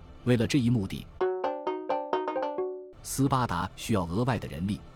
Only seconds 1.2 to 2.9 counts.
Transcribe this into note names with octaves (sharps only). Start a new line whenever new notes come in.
F#3 F#4
D4 C5 G5
D#4 F#4
D4 C5 G5
D#4 F#4
D#4
C5 G5
D4
F#4